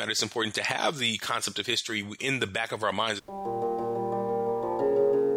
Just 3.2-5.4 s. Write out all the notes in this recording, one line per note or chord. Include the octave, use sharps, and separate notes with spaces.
G3
A#2
A#2
A#2
G3
G3
A#3
A#3
F3
C#3
C#3
C#3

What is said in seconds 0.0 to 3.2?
matter, it's important to have the concept of history in the back of our minds